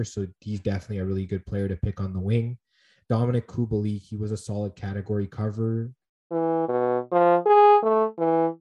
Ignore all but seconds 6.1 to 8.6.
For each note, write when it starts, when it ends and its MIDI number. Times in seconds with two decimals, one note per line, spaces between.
6.31 6.65 52
6.68 6.98 47
7.12 7.36 53
7.46 7.77 68
7.83 8.04 57
8.18 8.47 52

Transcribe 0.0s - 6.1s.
So he's definitely a really good player to pick on the wing. Dominik Kubalik, he was a solid category cover